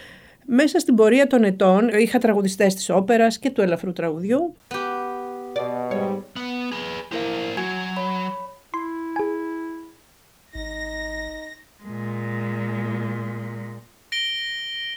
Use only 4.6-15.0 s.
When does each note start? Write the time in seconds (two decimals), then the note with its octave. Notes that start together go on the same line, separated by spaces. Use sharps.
4.71 B3 G4
5.56 B2 D5
5.91 G#2 G3 C#5
6.36 B3
6.72 G#4 B4
7.12 A#3 E4 A#4 C5 F5
7.57 F#3 F#4 G#5 G#6
7.96 C#5 B5
8.74 E4 C6
9.16 G#4 G#5
10.55 G#1 D#4 A#6
11.84 A#2 G#3
14.12 A#6 D7 G7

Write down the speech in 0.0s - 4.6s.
Μέσα στην πορεία των ετών, είχα τραγουδιστές της όπερας και του ελαφρού τραγουδιού.